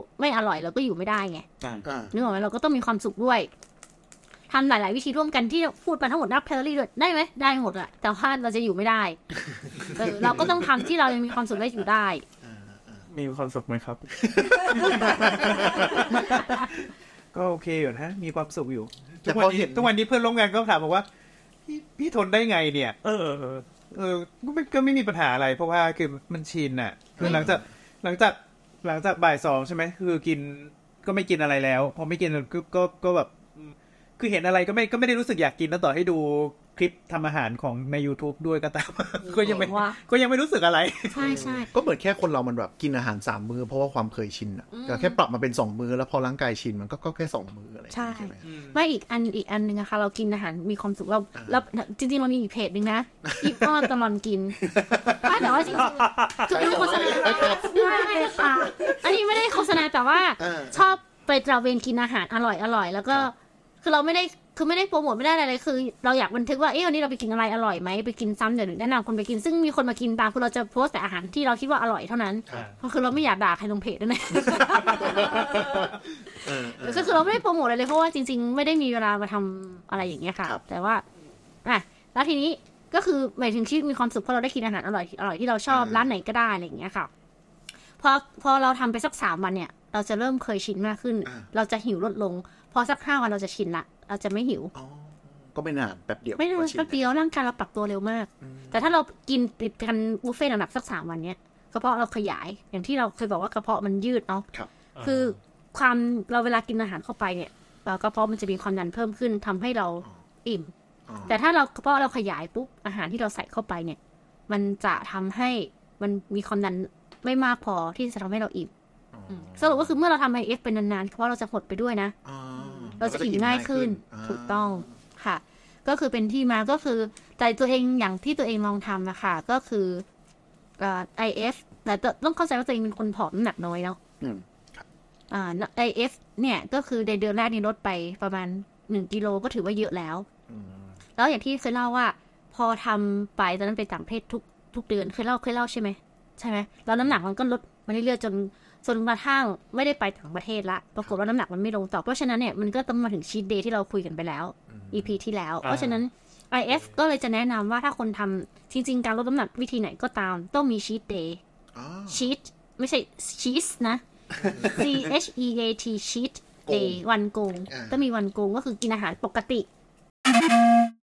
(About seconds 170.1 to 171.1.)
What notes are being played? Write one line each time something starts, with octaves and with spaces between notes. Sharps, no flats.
C4
A#3
E4
A#3